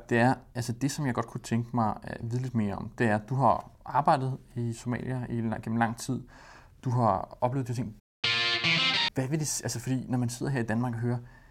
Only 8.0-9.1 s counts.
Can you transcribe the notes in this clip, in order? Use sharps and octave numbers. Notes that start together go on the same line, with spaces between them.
A#3 F4
E3
C4
G3 A#5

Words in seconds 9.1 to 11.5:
Hvad vil det, altså fordi når man sidder her i Danmark og hører